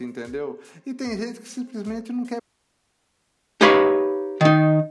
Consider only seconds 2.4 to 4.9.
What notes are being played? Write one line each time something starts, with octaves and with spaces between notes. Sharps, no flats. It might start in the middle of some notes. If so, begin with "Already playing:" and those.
D#4 G4 B4 C#5 F5 B5
D#3 D#4